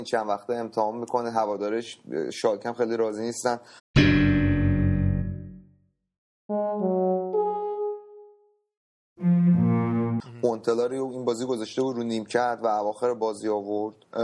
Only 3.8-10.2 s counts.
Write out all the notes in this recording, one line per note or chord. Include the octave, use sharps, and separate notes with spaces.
F#1 G2 F#3 D4
G#3
F#3
G#4
F3
A#2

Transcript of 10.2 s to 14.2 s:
هونتلار رو این بازی گذاشته بود رو نیمکت و اواخر بازی آورد.